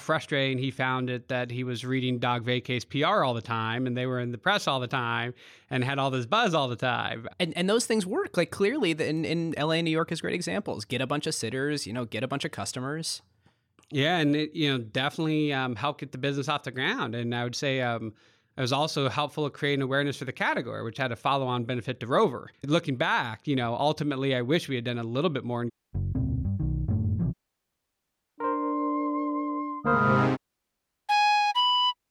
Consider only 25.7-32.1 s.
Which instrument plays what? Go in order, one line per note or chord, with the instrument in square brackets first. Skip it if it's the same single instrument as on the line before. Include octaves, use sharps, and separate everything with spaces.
[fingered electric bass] F#1
E1 C#2 A#2 C4
G2
B1 D#3
G1 F#2 A2 A3
A#1 C3 E3 F3
[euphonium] D4 [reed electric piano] A#4 C5 [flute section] C6
[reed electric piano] D2 A#3 C5 [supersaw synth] G#2 C3 [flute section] B5 D#6 F6
[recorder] G#5
B5